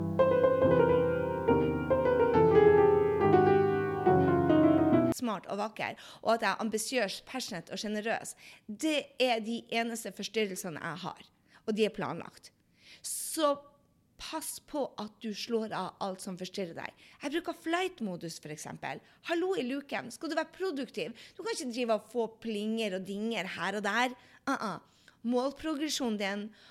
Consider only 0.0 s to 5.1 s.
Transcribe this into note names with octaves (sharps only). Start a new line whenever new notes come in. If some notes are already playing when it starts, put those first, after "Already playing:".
Already playing: G2 E3
C5
B4
C5
F2 C3 E3 C5
B4
A#4
B4
E2 C3 D#3 A#4
C5
B4
A#4
F2 C3 E3 A4
G4
G#4
G#4
G4
G#2 D#3 G4
F#4
G4
F#2 C#3 E3 F#4
F4
D#4
E4
D#4
B2 E4